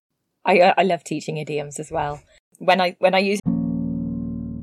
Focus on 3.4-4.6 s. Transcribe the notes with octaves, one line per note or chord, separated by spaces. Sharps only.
D#1 F3 A#3 C#4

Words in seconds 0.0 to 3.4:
I, I love teaching idioms as well when I when I use